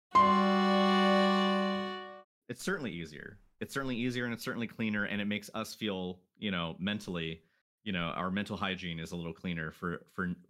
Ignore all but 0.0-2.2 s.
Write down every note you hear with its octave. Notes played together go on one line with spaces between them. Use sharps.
G3 F#4 D5 C6